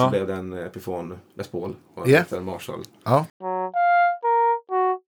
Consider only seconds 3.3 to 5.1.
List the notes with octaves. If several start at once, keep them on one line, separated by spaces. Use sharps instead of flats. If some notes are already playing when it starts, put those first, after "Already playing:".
F#3
F5
A#4
F#4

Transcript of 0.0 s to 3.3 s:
så Ja. blev det en Epiphone Les Paul och en liten Marshall. ja,